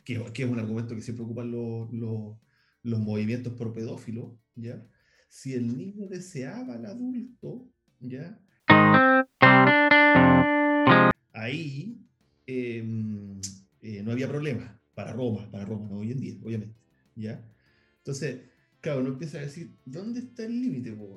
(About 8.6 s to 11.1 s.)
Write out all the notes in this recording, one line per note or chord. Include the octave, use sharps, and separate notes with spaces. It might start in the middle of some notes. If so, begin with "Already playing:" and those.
G#2 D#3 G#3 D#4
C4
C3 G3 C4
D4
D4
F2 C3
C3 F3 G#3